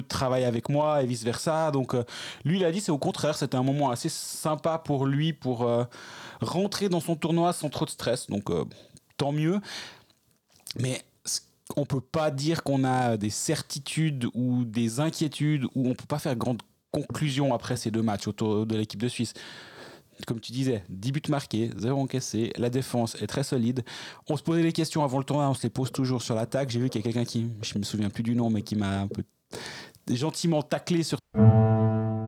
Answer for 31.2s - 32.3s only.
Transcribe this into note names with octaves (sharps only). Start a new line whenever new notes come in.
A2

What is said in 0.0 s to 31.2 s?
travaillent avec moi et vice-versa. Donc, euh, lui, il a dit c'est au contraire, c'était un moment assez sympa pour lui pour euh, rentrer dans son tournoi sans trop de stress. Donc, tant mieux. Mais on peut pas dire qu'on a des certitudes ou des inquiétudes ou on peut pas faire grande conclusion après ces deux matchs autour de l'équipe de Suisse comme tu disais, 10 buts marqués, 0 encaissé, la défense est très solide. On se posait les questions avant le tournoi, on se les pose toujours sur l'attaque. J'ai vu qu'il y a quelqu'un qui, je me souviens plus du nom, mais qui m'a un peu gentiment taclé sur